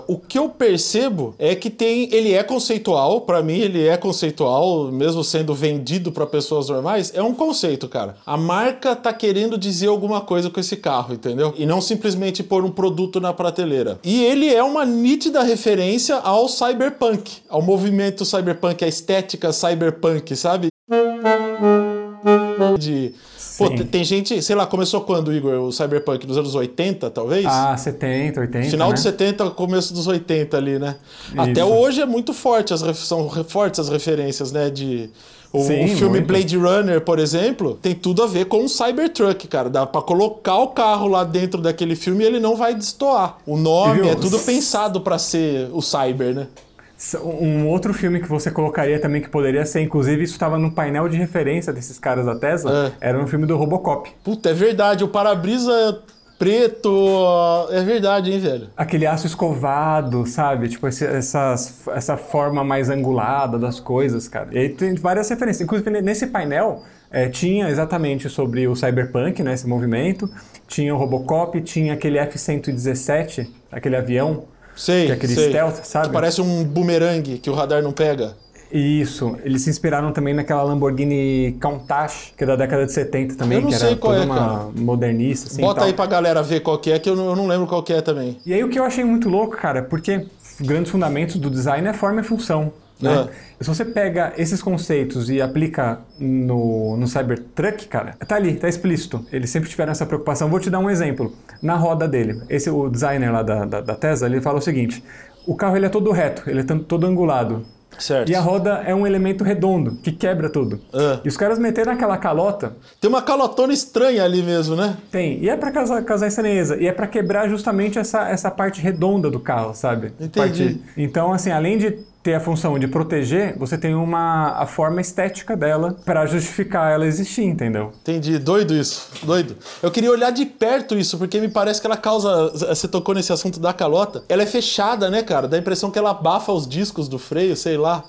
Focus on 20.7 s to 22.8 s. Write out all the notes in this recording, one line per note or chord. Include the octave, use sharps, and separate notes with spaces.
A#3
A3
G#3
G#3
G3